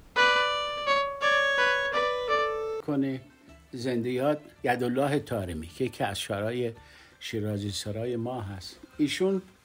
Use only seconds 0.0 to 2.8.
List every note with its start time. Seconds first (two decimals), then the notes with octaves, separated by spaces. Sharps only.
0.16 B4 D5
0.87 C#5
1.22 C#5 D5
1.58 B4
1.94 B4 D5
2.28 A4 D5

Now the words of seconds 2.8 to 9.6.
کنه. زندیات یدالله تارمی که یکی از شعرهای شیرازی سرای ما هست. ایشون